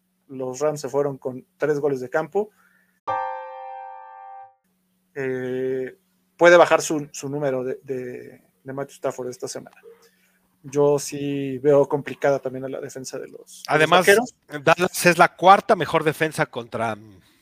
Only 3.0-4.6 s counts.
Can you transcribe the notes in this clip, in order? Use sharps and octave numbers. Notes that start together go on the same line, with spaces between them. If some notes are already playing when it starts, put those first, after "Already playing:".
C5 G5 A5 A#5 D6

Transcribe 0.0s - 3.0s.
Los Rams se fueron con tres goles de campo.